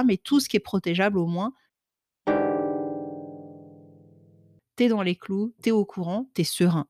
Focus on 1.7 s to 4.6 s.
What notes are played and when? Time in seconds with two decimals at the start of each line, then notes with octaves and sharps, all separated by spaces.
2.27 G#2 D3 E3 G4